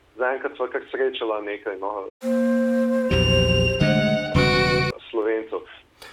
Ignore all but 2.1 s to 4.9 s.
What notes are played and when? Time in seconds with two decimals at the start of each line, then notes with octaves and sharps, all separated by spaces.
2.23 A#3 C5
3.11 A#1 E2 F#3 G4 F7
3.81 D3 G#3 A3 D#5 F#5
4.34 E1 C#3 G3 F#4 B4 D7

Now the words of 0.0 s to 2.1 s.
zaenkrat sva kar srečala nekaj no,